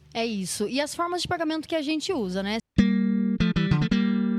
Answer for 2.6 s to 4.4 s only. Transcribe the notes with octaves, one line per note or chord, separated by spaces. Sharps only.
G3 A#3
F3 A3
E3 G3
D3 F3
F3 A3
G3 A#3